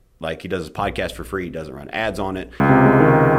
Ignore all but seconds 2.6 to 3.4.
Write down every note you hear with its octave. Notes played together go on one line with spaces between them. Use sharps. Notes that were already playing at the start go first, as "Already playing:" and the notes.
Already playing: C#2
C3
G#3
D#3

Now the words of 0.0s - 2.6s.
like he does his podcast for free. He doesn't run ads on it.